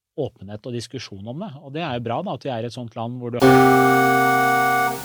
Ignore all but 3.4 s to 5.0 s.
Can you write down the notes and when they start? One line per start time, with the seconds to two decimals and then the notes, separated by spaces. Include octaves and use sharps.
3.42 C3 A#3 F#5